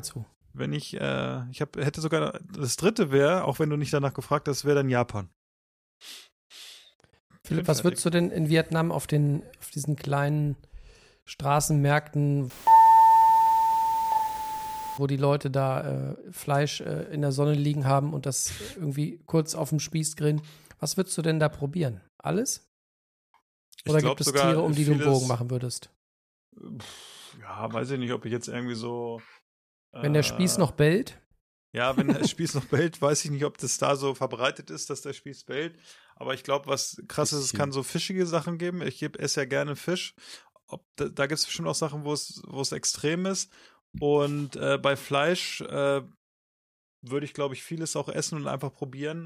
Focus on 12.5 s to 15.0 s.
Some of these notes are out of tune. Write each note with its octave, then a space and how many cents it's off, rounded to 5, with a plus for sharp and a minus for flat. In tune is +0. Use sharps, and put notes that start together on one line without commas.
A5 +30
A5 -10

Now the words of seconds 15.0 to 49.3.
wo die Leute da äh, Fleisch äh, in der Sonne liegen haben und das irgendwie kurz auf dem Spieß grillen, was würdest du denn da probieren? Alles? Oder glaub gibt es Tiere, um die du einen Bogen machen würdest? Ja, weiß ich nicht, ob ich jetzt irgendwie so. Wenn der Spieß äh, noch bellt? Ja, wenn der Spieß noch bellt, weiß ich nicht, ob das da so verbreitet ist, dass der Spieß bellt. Aber ich glaube, was krass ist, es kann so fischige Sachen geben. Ich geb, esse ja gerne Fisch. Ob, da da gibt es bestimmt auch Sachen, wo es, wo es extrem ist. Und äh, bei Fleisch äh, würde ich, glaube ich, vieles auch essen und einfach probieren